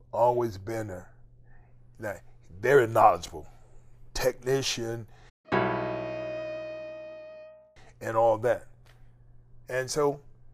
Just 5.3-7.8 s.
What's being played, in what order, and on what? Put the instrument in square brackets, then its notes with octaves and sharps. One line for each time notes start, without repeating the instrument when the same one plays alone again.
[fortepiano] B1 G3 [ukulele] E4 F#4 C#5 [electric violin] D#5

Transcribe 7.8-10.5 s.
and all that. And so